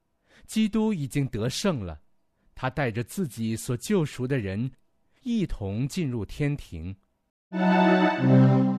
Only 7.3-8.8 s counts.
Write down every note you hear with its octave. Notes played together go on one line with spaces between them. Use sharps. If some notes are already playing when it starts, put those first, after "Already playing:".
F#3 D#4 E4 F#5 A5
C3 G3 C4